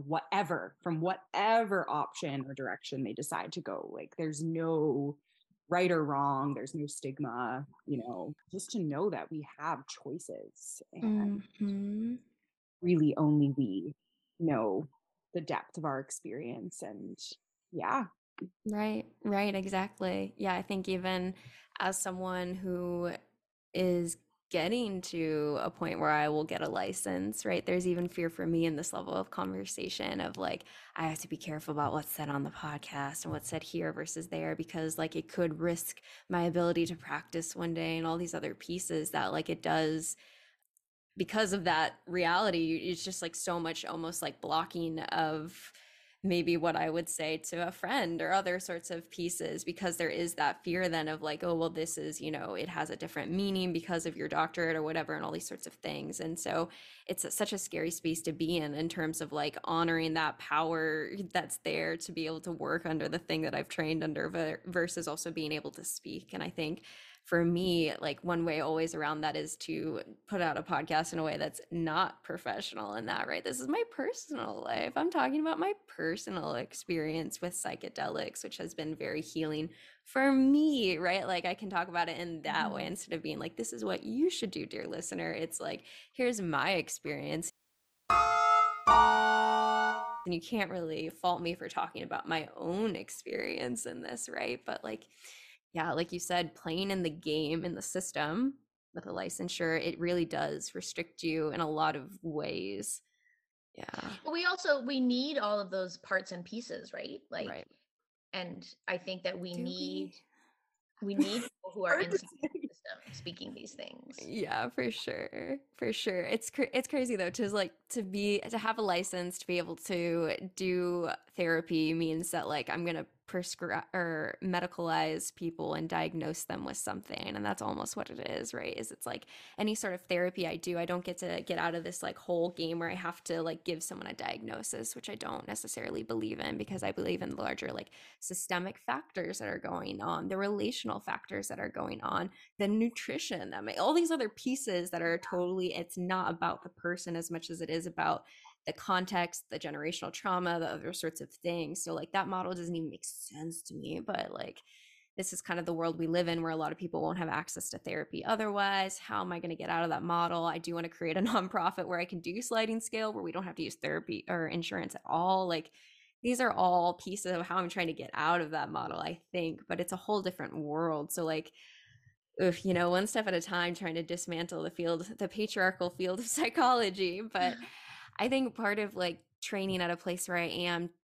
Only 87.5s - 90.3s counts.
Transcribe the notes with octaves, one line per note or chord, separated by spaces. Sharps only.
A4 F5 D#6
A3 F#5 A#5 D6